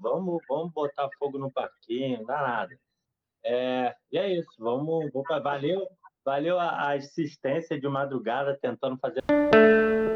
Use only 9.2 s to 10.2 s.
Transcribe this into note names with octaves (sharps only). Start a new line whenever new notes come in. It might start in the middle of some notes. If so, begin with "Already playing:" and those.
D4
A3